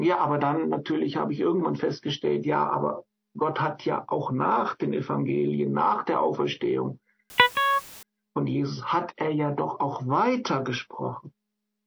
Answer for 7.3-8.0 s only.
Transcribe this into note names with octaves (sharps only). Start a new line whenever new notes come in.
B4
C#5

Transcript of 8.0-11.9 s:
von Jesus, hat er ja doch auch weiter gesprochen.